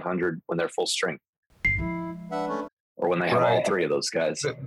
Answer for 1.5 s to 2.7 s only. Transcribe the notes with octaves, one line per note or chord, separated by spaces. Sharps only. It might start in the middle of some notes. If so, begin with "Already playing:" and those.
G1 A2 C7
F3 G#3 E4
D4 B4 E5 F#5
A3 C#4